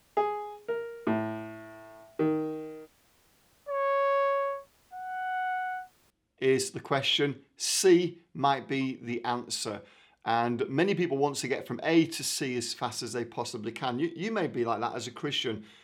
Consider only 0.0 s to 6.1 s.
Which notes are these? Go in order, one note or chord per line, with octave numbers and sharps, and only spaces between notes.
G#4
A#4
A2
D#3
C#5
F#5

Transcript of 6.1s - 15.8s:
is the question, C might be the answer. And many people want to get from A to C as fast as they possibly can. You, you may be like that as a Christian,